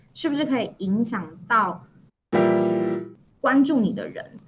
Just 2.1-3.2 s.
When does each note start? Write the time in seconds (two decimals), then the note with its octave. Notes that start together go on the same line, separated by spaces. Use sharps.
2.33 A#2 E3 F3 G3 E4 G4